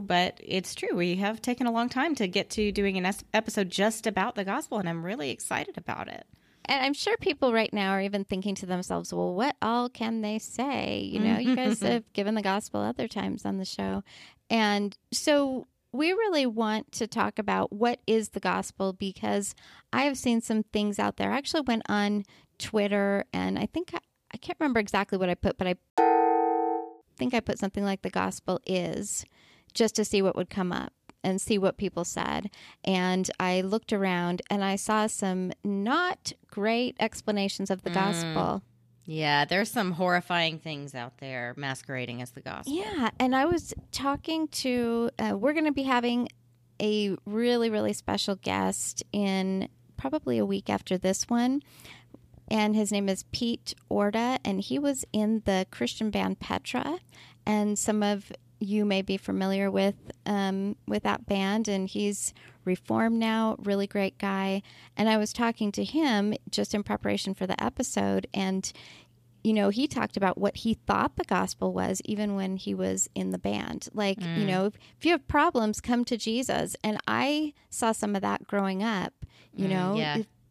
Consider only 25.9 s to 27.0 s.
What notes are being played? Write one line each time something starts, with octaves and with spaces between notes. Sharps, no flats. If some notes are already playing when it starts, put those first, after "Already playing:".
E4 A4 A#4 F#5 G5 A5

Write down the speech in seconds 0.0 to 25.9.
But it's true. We have taken a long time to get to doing an episode just about the gospel, and I'm really excited about it. And I'm sure people right now are even thinking to themselves, well, what all can they say? You know, you guys have given the gospel other times on the show. And so we really want to talk about what is the gospel because I have seen some things out there. I actually went on Twitter and I think I, I can't remember exactly what I put, but I